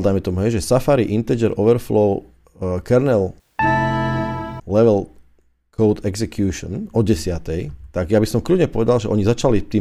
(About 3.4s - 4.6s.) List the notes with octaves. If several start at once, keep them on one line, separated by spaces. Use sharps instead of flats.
F1 E4 A5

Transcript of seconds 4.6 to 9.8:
level code execution o 10, tak ja by som kľudne povedal, že oni začali tým